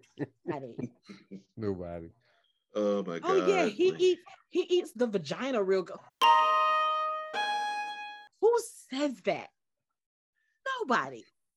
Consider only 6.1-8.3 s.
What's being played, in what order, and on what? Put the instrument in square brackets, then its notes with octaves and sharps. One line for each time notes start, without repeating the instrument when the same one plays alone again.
[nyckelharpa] D#5 [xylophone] A#5 C6
[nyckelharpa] G#5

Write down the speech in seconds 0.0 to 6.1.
Nobody. Nobody. oh my god. Oh yeah, he eats he eats the vagina real good.